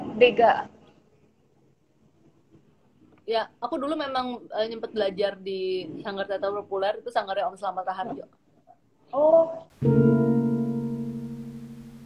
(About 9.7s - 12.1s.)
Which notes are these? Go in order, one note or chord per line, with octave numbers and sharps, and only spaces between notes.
C#3 A3 A#3 E4 A#4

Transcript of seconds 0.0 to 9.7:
Dega ya aku dulu memang uh, nyempet belajar di sanggar teater populer itu sanggarnya Om Selamat Raharjo oh